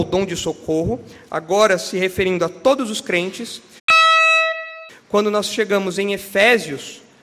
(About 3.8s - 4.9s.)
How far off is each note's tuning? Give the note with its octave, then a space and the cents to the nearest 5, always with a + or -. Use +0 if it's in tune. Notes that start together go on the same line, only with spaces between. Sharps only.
E5 -30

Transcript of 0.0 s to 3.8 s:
dom de socorro, agora se referindo a todos os crentes,